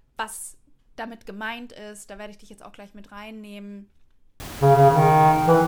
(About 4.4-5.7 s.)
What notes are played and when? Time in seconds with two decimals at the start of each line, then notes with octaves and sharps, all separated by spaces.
4.61 C#3
4.76 C#3
4.90 D#3
5.47 E3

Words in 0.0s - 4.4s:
was damit gemeint ist. Da werde ich dich jetzt auch gleich mit reinnehmen